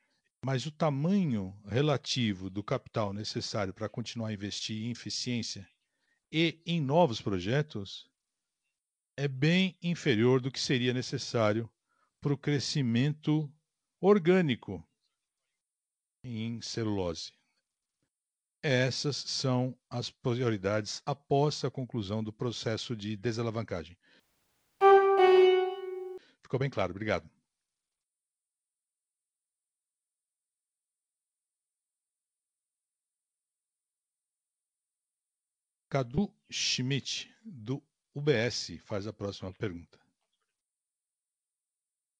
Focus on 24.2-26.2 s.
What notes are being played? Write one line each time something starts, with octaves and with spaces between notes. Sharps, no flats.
G4
F#4